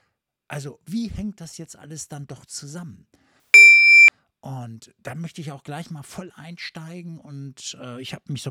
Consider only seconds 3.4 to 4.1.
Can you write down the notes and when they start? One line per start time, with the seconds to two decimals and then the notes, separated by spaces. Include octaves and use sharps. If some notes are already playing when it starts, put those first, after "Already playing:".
3.54 D7